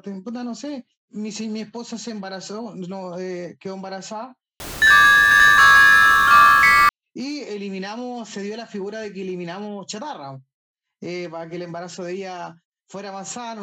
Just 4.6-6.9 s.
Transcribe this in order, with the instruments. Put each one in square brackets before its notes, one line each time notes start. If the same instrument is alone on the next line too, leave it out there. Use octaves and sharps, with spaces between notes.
[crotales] A6
D6 G6 G#6
G#6
G#6
A6
C#6 E6 G6 G#6
G#6
G#6
D6 F6
B6 C#7